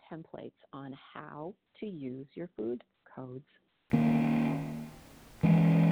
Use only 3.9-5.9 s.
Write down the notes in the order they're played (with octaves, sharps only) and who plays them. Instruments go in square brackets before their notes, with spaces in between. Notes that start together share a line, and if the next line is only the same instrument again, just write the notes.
[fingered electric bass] D#3 A#3 C#4
E3 G#3 C#4